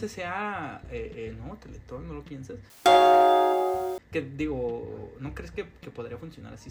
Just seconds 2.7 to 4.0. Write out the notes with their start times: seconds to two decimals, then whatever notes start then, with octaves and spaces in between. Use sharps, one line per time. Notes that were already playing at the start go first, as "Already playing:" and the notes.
2.86 D#4 F#4 G#4 C#5 F5 F#5